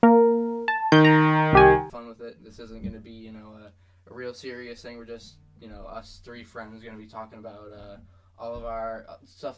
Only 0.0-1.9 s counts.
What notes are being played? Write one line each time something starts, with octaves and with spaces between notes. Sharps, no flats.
A#3 A#4
A5
D#3 G6
A#5
C2 G4 G#5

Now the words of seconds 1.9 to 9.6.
fun with it. This isn't going to be you know a, a, real serious thing. We're just you know us three friends going to be talking about all of our uh, stuff